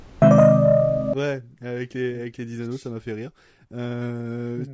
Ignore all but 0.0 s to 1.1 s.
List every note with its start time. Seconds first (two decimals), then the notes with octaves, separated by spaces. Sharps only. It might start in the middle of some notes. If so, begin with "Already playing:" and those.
0.22 C3 D#3 G#3 C4 E5
0.31 D5
0.38 D#5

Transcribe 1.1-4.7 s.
Ouais, avec les, avec les 10 anneaux, ça m'a fait rire. Euh, Mm.